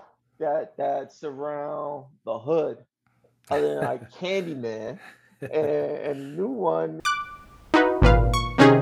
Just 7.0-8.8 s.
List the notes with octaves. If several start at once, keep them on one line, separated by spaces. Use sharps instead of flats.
D6 F#6
D#4 E4 F#4 B4
G#1 A#2 B4 F5
C#6
C3 D#3 C#4 D#4 G#4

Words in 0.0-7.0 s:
that that surround the hood, other than like Candyman and, and new one.